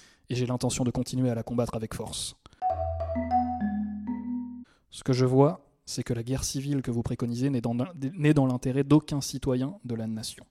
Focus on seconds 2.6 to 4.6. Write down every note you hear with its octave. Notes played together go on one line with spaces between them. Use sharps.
F#5
E2 E5
E5
B3
F#5
G#3
B3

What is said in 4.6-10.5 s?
Ce que je vois, c'est que la guerre civile que vous préconisez n'est dans, l'intérêt d'aucun citoyen de la nation.